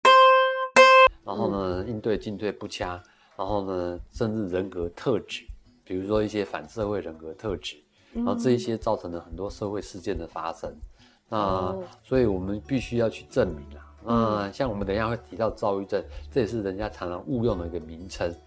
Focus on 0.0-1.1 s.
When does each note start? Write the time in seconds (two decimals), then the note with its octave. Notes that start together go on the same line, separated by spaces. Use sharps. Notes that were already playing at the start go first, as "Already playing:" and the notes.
0.05 C5
0.76 C5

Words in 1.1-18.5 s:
然后呢、嗯、应对进退不佳，然后呢甚至人格特质，比如说一些反社会人格特质，然后这一些造成了很多社会事件的发生。那、哦、所以，我们必须要去证明啊。那像我们等一下会提到躁郁症，这也是人家常常误用的一个名称，